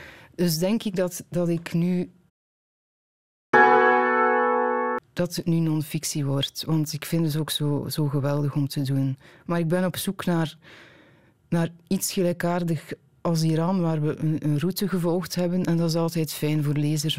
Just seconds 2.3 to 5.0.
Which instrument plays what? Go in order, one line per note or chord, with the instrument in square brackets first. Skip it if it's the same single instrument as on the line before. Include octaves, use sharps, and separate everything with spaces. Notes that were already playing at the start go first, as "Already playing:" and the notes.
[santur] B3 F#4 A4 G#5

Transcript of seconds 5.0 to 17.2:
dat het nu non-fictie wordt. Want ik vind het ook zo, zo geweldig om te doen. Maar ik ben op zoek naar, naar iets gelijkaardig als Iran, waar we een, een, route gevolgd hebben. En dat is altijd fijn voor lezers